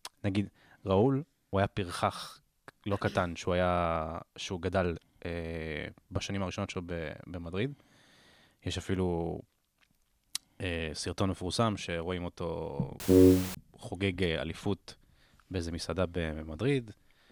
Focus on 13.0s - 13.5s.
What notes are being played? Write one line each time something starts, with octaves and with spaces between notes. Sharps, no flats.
F#2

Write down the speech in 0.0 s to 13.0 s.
נגיד, ראול, הוא היה פרחח לא קטן, שהוא היה, שהוא גדל אה, בשנים הראשונות שלו ב- במדריד. יש אפילו אה, סרטון מפורסם שרואים אותו